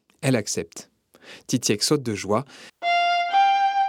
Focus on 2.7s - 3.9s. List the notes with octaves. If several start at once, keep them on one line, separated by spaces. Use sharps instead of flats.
F5
G5